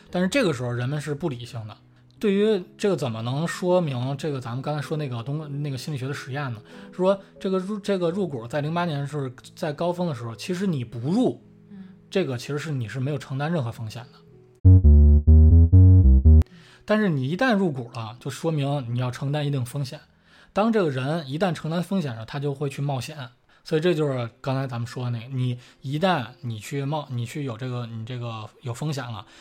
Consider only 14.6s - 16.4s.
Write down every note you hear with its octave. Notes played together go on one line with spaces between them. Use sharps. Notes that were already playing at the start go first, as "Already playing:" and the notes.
F#2
D2
D#2
E2
F#2
C2
D#2